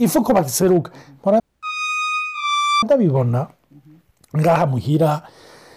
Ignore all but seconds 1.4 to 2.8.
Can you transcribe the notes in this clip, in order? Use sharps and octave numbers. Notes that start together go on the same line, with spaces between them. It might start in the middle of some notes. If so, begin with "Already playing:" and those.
D#6
D6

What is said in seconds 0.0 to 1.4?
ifu ko baseruka. Mpora